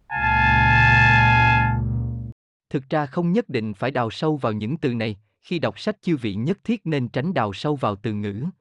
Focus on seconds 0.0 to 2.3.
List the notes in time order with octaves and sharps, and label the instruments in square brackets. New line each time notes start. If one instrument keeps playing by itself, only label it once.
[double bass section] C#2 A#2 [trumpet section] F5 G#5 A5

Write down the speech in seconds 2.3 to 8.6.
Thực ra không nhất định phải đào sâu vào những từ này, khi đọc sách chư vị nhất thiết nên tránh đào sâu vào từ ngữ,